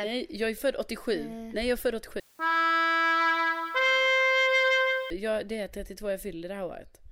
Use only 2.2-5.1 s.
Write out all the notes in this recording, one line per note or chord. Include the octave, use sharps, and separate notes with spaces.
E4
C5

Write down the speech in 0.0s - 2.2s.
Nej, jag är född 87. Eh. Nej, jag är född 87.